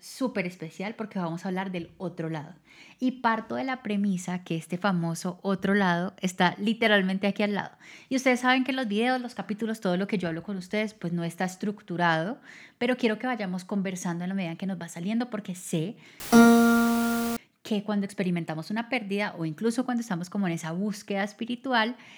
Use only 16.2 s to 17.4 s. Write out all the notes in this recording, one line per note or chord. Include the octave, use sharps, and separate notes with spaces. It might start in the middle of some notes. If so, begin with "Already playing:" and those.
A#3